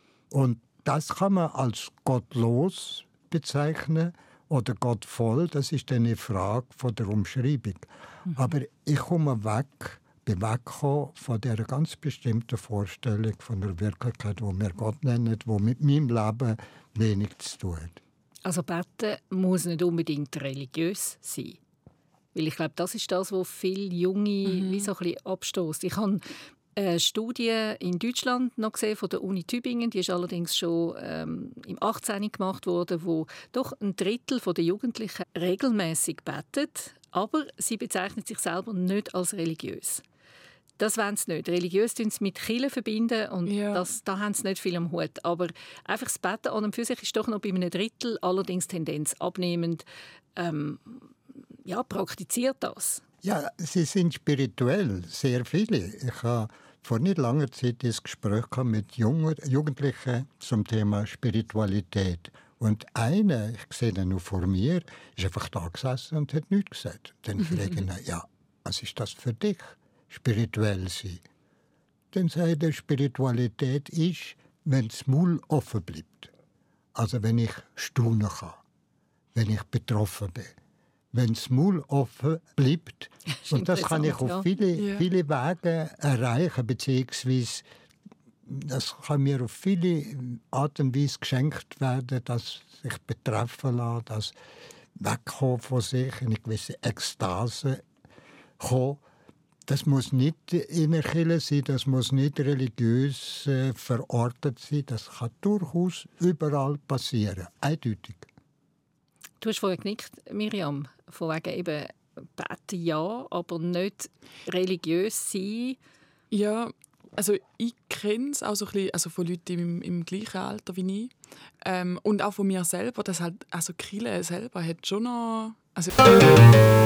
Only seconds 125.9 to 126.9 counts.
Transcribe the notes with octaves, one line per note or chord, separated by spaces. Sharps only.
C4
G3 A#3
C3 D#3
A#2
A2